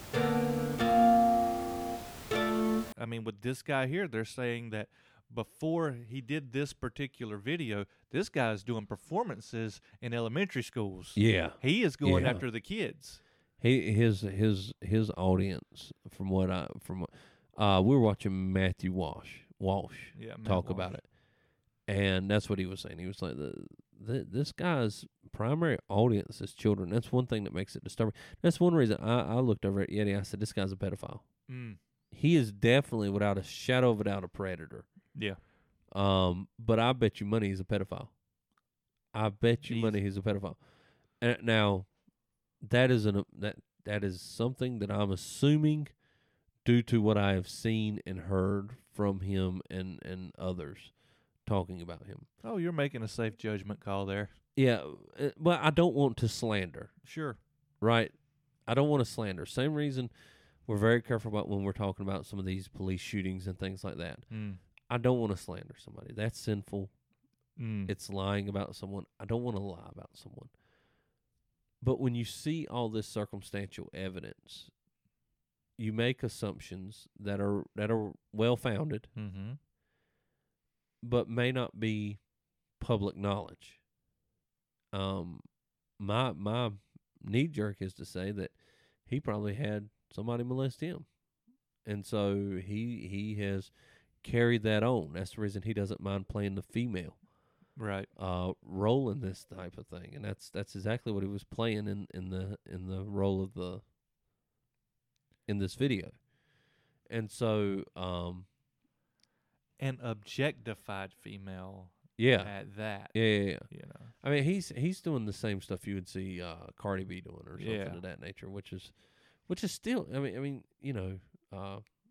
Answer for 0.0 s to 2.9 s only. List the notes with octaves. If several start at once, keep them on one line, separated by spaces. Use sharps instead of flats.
D3 A#3 B3
F2 A#3 F4
A3 F4 D5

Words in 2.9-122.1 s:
I mean, with this guy here, they're saying that before he did this particular video, this guy's doing performances in elementary schools. Yeah, He is going Yeah. after the kids. he his his his audience from what I from uh we were watching Matthew Walsh Walsh Yeah, Matt talk Walsh. about it, and that's what he was saying. He was like the, the this guy's primary audience is children. That's one thing that makes it disturbing. That's one reason I, I looked over at Yeti. I said this guy's a pedophile. Mm. He is definitely without a shadow of a doubt a predator. Yeah. Um, but I bet you money he's a pedophile. I bet you He's- money he's a pedophile. And now, that is an that that is something that I'm assuming due to what I have seen and heard from him and and others talking about him. Oh, you're making a safe judgment call there. Yeah, uh, but I don't want to slander, Sure. right? I don't want to slander. Same reason we're very careful about when we're talking about some of these police shootings and things like that. Mm. I don't want to slander somebody. That's sinful. Mm. it's lying about someone. I don't want to lie about someone. But when you see all this circumstantial evidence, you make assumptions that are that are well founded, mm-hmm. but may not be public knowledge. Um, my my knee jerk is to say that he probably had somebody molest him, and so he he has carried that on. That's the reason he doesn't mind playing the female Right. uh, role in this type of thing, and that's that's exactly what he was playing in, in the in the role of the in this video, and so um, An objectified female yeah, at that. yeah, yeah, yeah. You know. I mean, he's he's doing the same stuff you would see uh, Cardi B doing or something Yeah. of that nature, which is which is still. I mean, I mean, you know, uh,